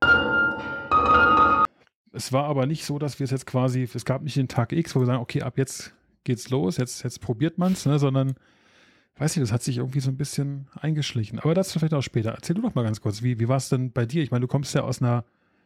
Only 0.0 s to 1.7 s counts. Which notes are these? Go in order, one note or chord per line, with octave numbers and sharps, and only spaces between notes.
F6
D#6
D#6
F6
D#6